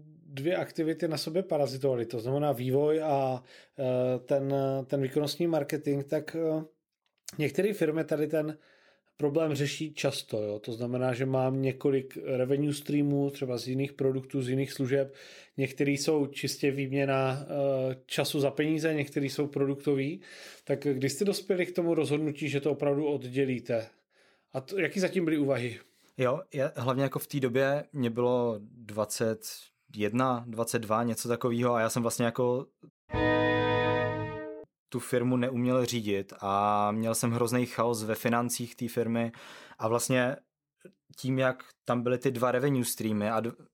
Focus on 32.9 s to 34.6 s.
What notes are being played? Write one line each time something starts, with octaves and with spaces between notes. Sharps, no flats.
G#1 A2 A3 B3 D#4 A4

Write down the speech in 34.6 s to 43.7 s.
tu firmu neuměl řídit a měl jsem hrozný chaos ve financích té firmy a vlastně tím, jak tam byly ty dva revenue streamy a